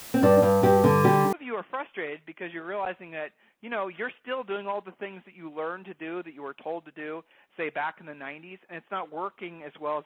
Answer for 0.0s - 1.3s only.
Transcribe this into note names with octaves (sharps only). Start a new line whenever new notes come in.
C4
G2 D4
G2
G2 G4
D3
G3 G4